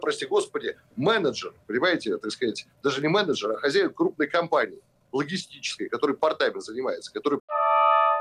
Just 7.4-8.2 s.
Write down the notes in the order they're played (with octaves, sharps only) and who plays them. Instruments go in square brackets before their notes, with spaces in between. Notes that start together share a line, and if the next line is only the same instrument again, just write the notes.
[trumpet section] D5 E5 A5 D#6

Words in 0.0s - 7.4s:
прости господи, менеджер, понимаете, так сказать, даже не менеджер, а хозяин крупной компании, логистической, который портами занимается, который